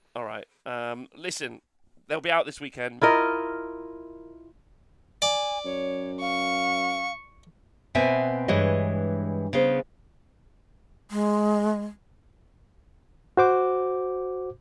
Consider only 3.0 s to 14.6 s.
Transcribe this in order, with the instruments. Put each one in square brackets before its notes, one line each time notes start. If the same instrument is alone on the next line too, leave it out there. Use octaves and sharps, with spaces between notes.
[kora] E4 F4 A#4 D#5
[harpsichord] D5 [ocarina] G#5
[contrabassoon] F#2 [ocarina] C#5
[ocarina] F5 [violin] C#6
[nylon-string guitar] B2 B3 C4 E5 G#5
G2 E3 G#3 C#5 D#5
C#3 B3 C5
[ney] G#3
[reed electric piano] F#4 C5 D6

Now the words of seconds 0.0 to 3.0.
all right. Um, listen, they'll be out this weekend.